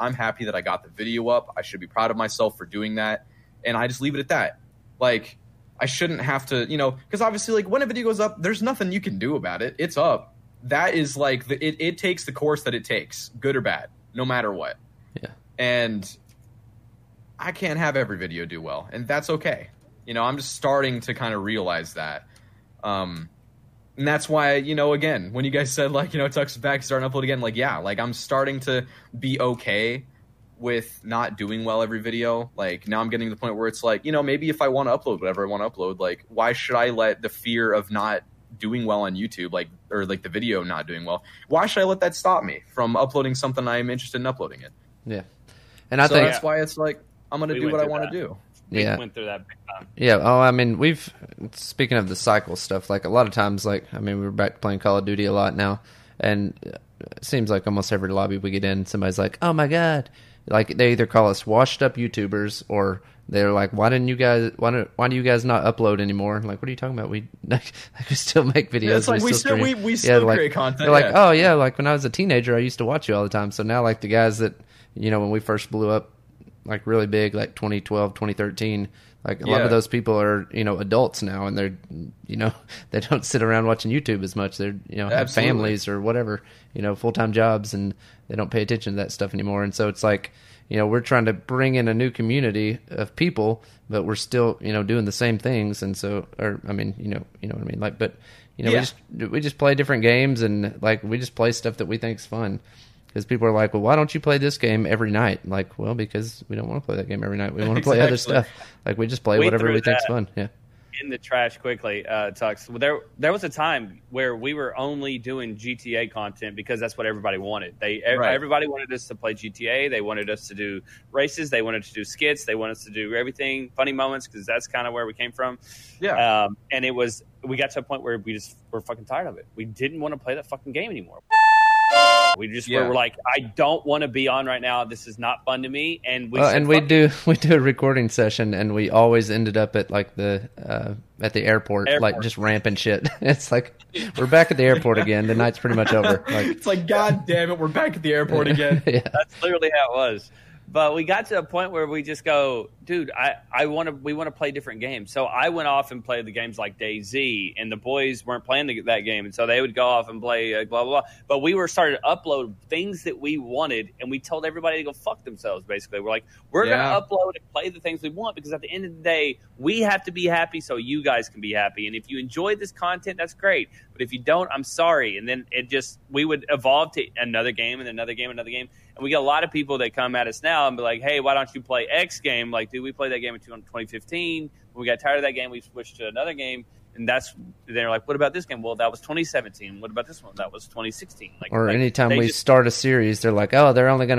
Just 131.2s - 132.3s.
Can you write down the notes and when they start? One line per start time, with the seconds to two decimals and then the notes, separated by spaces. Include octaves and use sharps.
131.32 A5
131.92 D5 F5 C6